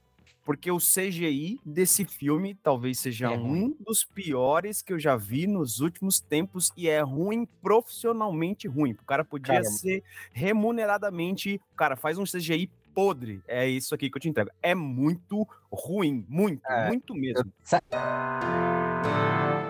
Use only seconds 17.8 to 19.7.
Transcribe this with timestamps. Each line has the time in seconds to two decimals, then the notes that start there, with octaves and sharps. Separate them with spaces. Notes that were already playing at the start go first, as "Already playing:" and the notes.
17.92 C3 B3 D#5
18.41 F2 F4
19.04 A2 D3 F3 A4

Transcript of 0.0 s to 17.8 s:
Porque o CGI desse filme talvez seja é um dos piores que eu já vi nos últimos tempos e é ruim, profissionalmente ruim. O cara podia Caramba. ser remuneradamente. Cara, faz um CGI podre. É isso aqui que eu te entrego. É muito ruim, muito, é, muito mesmo.